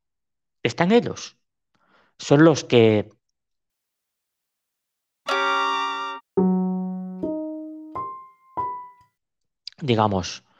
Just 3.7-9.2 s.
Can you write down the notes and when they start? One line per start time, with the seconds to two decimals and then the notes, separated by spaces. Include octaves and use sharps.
5.29 C#4 G4 A#5 D6
6.37 F#3
7.23 D#4
7.95 C6
8.57 B5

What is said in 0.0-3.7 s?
están ellos. Son los que,